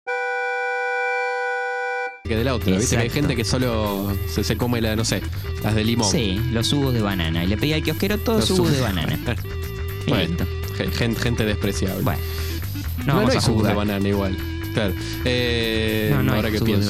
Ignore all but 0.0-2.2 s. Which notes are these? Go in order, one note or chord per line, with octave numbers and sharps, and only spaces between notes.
B4 G5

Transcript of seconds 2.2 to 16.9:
que de la otra. Viste que hay gente que solo se, se come la, no sé, las de limón. Sí, los jugos de banana. Y le pedí al kiosquero todos Los jugos de banana. Bueno, gente, gente despreciable. Bueno, no, no, vamos hay a jugos de banana igual. Claro. Eh, No, no ahora hay que jugos de pienso.